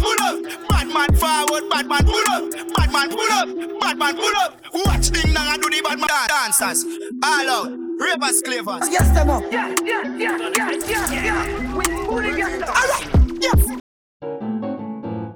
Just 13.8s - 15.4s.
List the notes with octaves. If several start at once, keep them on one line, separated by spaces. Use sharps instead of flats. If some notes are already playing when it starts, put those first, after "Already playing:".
D3 C#4 E4 F#4 A#4
A#2 A3 B3 E4 G4
C4 D#4 F#4 C#5
C#3 E3 G#3 A3
F#2 A2 E3 F3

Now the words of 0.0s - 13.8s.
pull up. Bad man forward, bad man pull up. Bad man pull up. Bad man pull up. Watch ding dong and do the bad man dancers. All out. Ravers, clavers. Yes, them up. Yeah, yeah, yeah, yeah, yeah, yeah. We put it together. All right. Yes,